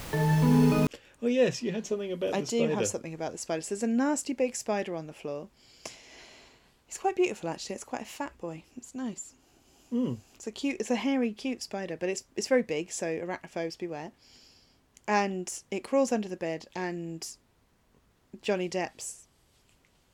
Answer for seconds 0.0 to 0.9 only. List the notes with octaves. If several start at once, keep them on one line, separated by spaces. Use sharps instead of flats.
D#3 A4
G#3 B3
D#3 D#5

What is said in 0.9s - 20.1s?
Oh yes, you had something about the spider. I do spider. have something about the spider. So there's a nasty big spider on the floor. It's quite beautiful actually. It's quite a fat boy. It's nice. Mm. It's a cute. It's a hairy, cute spider, but it's it's very big. So arachnophobes beware. And it crawls under the bed, and Johnny Depp's